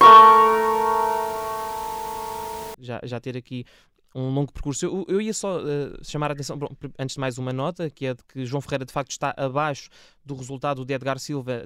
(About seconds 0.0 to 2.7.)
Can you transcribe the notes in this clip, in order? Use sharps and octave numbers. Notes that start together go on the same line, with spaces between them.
A3 A#4 C#6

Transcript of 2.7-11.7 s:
já, já ter aqui um longo percurso. Eu, eu ia só uh, chamar a atenção, antes de mais, uma nota, que é de que João Ferreira de facto está abaixo do resultado de Edgar Silva